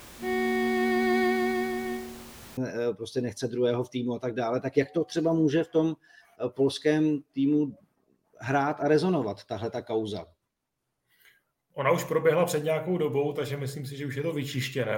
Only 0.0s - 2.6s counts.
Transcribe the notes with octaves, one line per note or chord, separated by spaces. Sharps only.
A#3 F#4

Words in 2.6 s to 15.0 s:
uh, prostě nechce druhého v týmu a tak dále. Tak jak to třeba může v tom polském týmu hrát a rezonovat, tahle ta kauza? Ona už proběhla před nějakou dobou, takže myslím si, že už je to vyčištěné